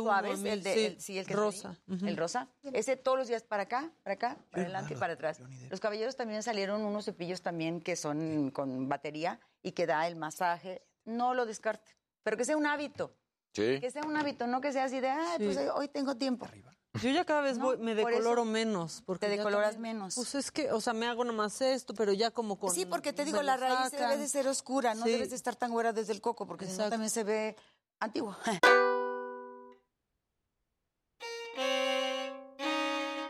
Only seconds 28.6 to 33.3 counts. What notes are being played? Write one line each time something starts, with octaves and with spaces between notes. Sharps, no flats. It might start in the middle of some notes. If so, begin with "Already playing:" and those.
B3 G4 B4
A#4
C4 C#5
C#4 D#4